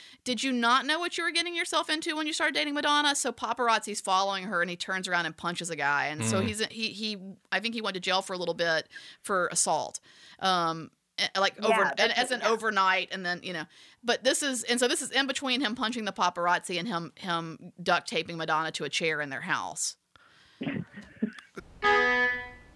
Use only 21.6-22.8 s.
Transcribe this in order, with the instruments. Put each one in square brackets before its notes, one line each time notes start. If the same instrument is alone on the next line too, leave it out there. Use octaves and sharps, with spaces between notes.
[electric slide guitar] B3 [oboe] G#4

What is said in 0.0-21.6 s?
did you not know what you were getting yourself into when you started dating Madonna? So paparazzi's following her, and he turns around and punches a guy, and so he's he he I think he went to jail for a little bit for assault. Um, eh, like Yeah, over and as an yeah. overnight, and then you know, but this is and so this is in between him punching the paparazzi and him him duct taping Madonna to a chair in their house.